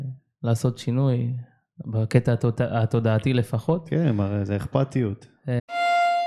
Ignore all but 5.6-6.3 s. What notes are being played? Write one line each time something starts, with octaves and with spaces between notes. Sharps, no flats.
F5